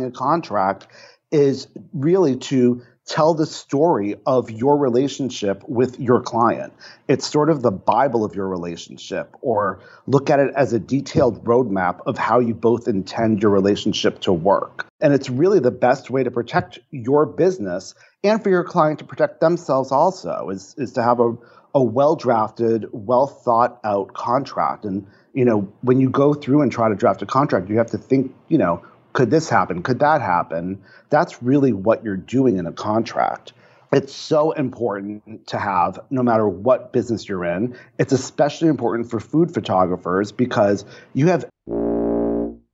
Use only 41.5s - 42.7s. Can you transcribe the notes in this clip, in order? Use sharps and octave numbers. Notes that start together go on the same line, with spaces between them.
A#1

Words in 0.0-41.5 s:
a contract is really to tell the story of your relationship with your client. It's sort of the Bible of your relationship, or look at it as a detailed roadmap of how you both intend your relationship to work. And it's really the best way to protect your business and for your client to protect themselves also is, is to have a, a well drafted, well thought out contract. And, you know, when you go through and try to draft a contract, you have to think, you know, could this happen? Could that happen? That's really what you're doing in a contract. It's so important to have no matter what business you're in. It's especially important for food photographers because you have